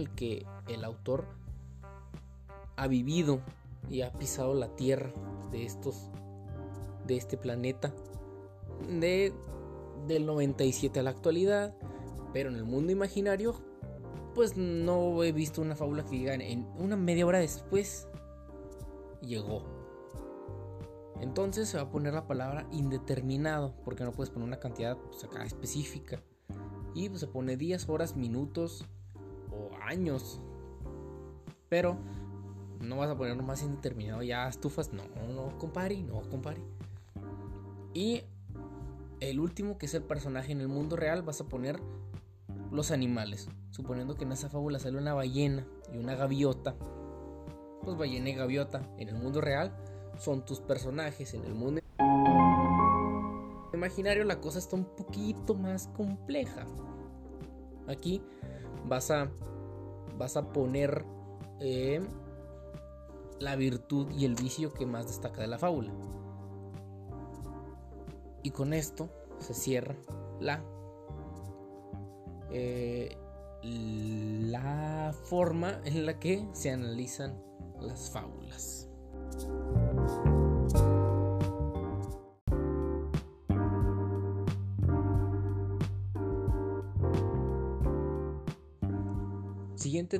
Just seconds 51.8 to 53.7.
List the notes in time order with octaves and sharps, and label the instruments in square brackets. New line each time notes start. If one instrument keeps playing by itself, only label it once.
[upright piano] C#3 G#5
F2 G#5
C6
F2 C6
C6
G#3 C#6